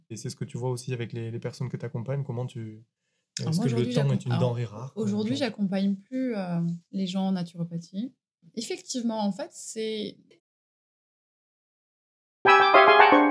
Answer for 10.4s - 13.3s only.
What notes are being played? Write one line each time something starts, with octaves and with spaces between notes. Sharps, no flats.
G4 G5 G#5 B5 E6
G5 D6
G4 C#5 E5 F5 C6 D#6
G#4 F5 G#5 C6
F#5 G5 A5 A#5 C#6
D4 C5 C#6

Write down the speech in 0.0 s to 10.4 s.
Et c'est ce que tu vois aussi avec les, personnes que tu accompagnes. Comment tu... Est-ce que le temps est une denrée rare Aujourd'hui, j'accompagne plus les gens en naturopathie. Effectivement, en fait, c'est